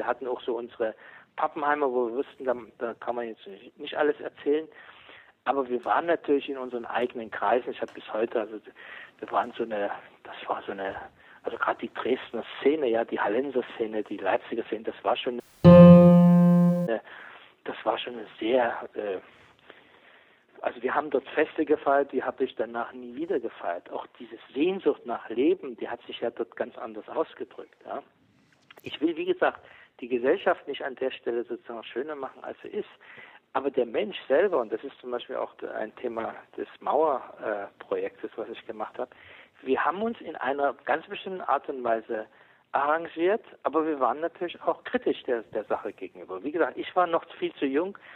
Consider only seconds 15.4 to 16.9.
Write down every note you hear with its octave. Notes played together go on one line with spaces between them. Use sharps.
F3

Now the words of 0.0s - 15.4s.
Wir hatten auch so unsere Pappenheimer, wo wir wussten, da, da kann man jetzt nicht alles erzählen. Aber wir waren natürlich in unseren eigenen Kreisen. Ich habe bis heute, also wir waren so eine, das war so eine also gerade die Dresdner Szene, ja, die Hallenser Szene, die Leipziger Szene, das war schon